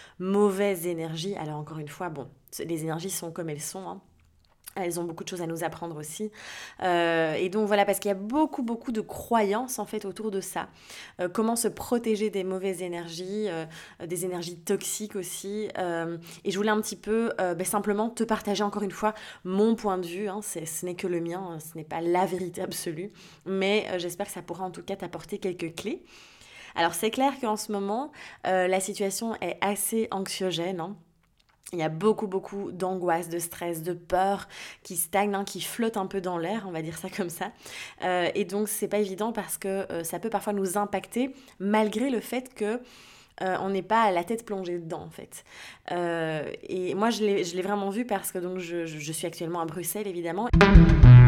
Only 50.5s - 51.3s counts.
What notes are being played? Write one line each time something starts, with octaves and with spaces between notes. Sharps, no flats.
E3
G3
E3
D3
B2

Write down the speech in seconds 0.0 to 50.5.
mauvaises énergies. Alors encore une fois, bon, les énergies sont comme elles sont. Hein. Elles ont beaucoup de choses à nous apprendre aussi. Euh, et donc voilà, parce qu'il y a beaucoup, beaucoup de croyances en fait autour de ça. Euh, comment se protéger des mauvaises énergies, des énergies toxiques aussi. et je voulais un petit peu ben, simplement te partager encore une fois mon point de vue. Hein. ce n'est que le mien, hein. ce n'est pas la vérité absolue. Mais j'espère que ça pourra en tout cas t'apporter quelques clés. Alors c'est clair qu'en ce moment, euh, la situation est assez anxiogène. Hein. Il y a beaucoup, beaucoup d'angoisse, de stress, de peur qui stagnent, hein, qui flottent un peu dans l'air, on va dire ça comme ça. Euh, et donc, c'est pas évident parce que euh, ça peut parfois nous impacter, malgré le fait que euh, on n'est pas à la tête plongée dedans en fait. Euh, et moi je l'ai vraiment vu parce que je, suis actuellement à Bruxelles évidemment